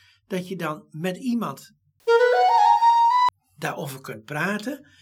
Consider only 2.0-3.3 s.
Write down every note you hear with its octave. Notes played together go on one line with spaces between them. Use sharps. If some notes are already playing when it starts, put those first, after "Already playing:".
A#4
B4
F#5
A#5
G#5
A#5
A#5
B5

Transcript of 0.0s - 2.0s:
dat je dan met iemand